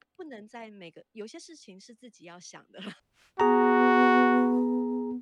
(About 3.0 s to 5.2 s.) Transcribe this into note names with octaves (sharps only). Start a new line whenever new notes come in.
B3 F#4 G#4 A#5